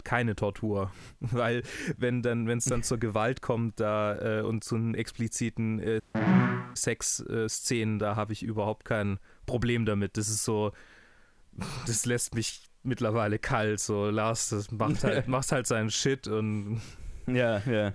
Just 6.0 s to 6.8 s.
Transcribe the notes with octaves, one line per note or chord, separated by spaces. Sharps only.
A2
G#2
F#3
B2